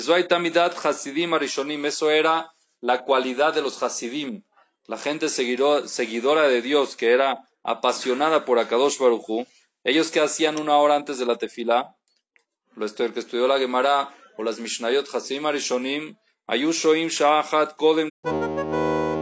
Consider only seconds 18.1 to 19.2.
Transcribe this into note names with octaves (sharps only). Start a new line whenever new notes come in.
D#2 D#3 B4
A#4
C#5
B4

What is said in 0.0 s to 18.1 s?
hasidim arishonim, eso era la cualidad de los hasidim, la gente seguidor- seguidora de Dios, que era apasionada por Akadosh Baruj Hu, ellos que hacían una hora antes de la estu- el que estudió la Gemara o las Mishnayot Hasidim Arishonim, Ayu Shoim Sha'achat Kodem